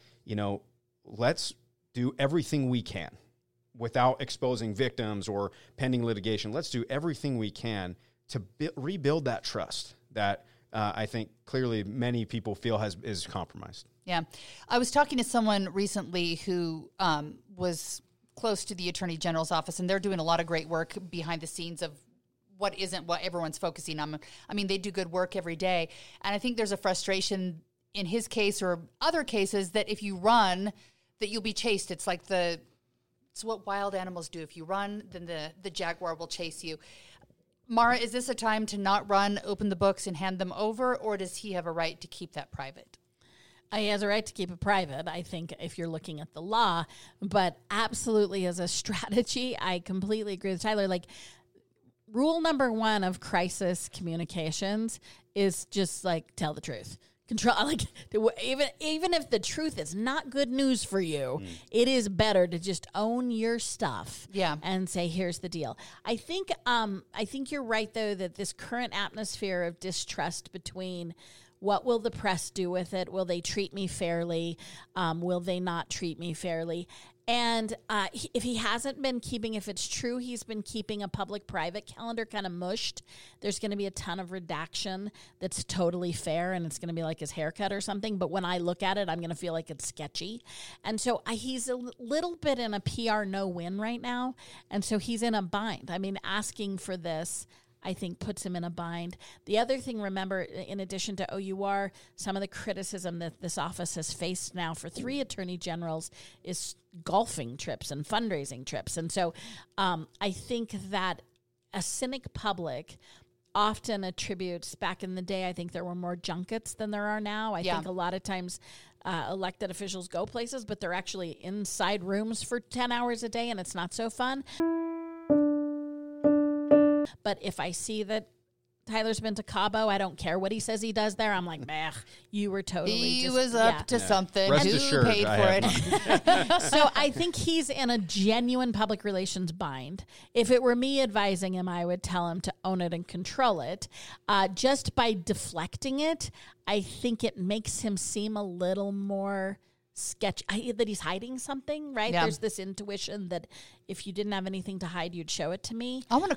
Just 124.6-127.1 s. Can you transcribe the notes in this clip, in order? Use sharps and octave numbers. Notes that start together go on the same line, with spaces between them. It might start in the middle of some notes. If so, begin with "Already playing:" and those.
Already playing: E4
D4
D4
D4